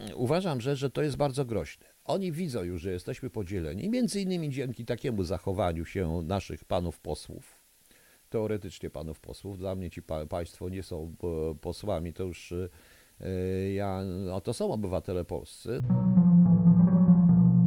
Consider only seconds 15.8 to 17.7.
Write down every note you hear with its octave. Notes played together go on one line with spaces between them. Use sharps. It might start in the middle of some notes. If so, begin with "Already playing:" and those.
Already playing: B2
F#3
F3
A2 E3
F3
G3
F#3
F3
B2 F3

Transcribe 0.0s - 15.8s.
uważam że, że to jest bardzo groźne. Oni widzą już, że jesteśmy podzieleni, między innymi dzięki takiemu zachowaniu się naszych panów posłów, teoretycznie panów posłów. Dla mnie ci pa, państwo nie są e, posłami, to już e, ja, no to są obywatele polscy.